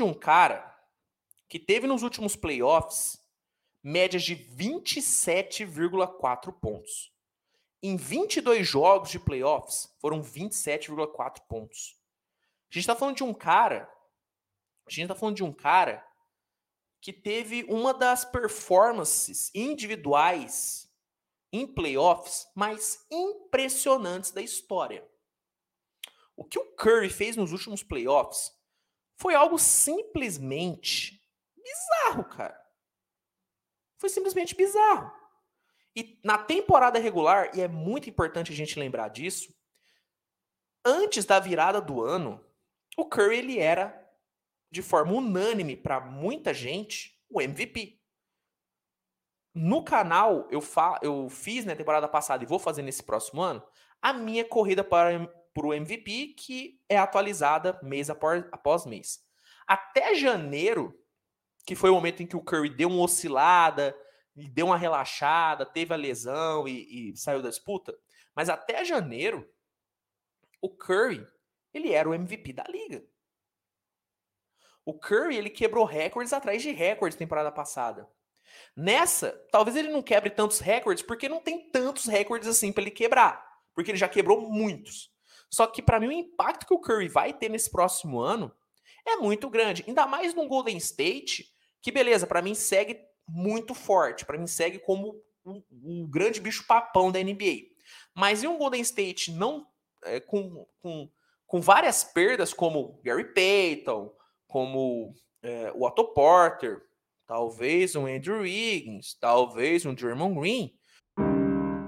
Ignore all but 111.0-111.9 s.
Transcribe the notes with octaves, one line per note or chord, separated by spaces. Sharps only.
C#2 D#3 G3